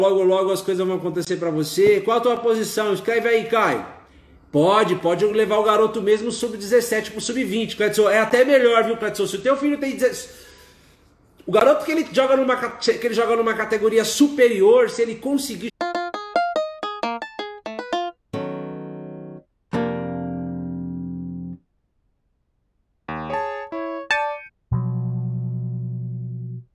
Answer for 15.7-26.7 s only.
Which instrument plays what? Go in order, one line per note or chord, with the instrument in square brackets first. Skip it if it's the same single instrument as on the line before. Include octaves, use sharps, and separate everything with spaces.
[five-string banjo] F4
F4
G#4
F5
D#5
G#4
A#3
A5
G#4
A3
B4
F4
[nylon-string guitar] D#3 F#3 B3 C#4 A4
[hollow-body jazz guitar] F2 C3 A#3 D4
[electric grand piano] D#2
[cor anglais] G#4 [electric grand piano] C#5 A5
[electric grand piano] E4 [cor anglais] C#5
[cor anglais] D5 [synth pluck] A5 [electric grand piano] G6 C#7 D#7
[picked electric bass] B2 F3 F#3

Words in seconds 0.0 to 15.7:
Logo, logo as coisas vão acontecer para você. Qual a tua posição? Escreve aí, Caio. Pode, pode levar o garoto mesmo sub-17 pro sub-20, Cledson. É até melhor, viu, Cledson? Se o teu filho tem 17... O garoto que ele joga numa que ele joga numa categoria superior, se ele conseguir